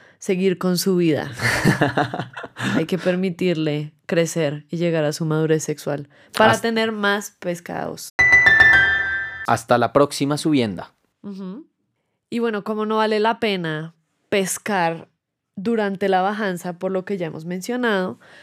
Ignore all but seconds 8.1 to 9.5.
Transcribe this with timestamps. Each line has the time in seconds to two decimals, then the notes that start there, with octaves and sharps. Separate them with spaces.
8.19 B6
8.32 B6
8.46 A6
8.60 A6
8.73 G6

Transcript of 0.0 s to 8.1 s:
seguir con su vida. Hay que permitirle crecer y llegar a su madurez sexual para Hasta- tener más pescados.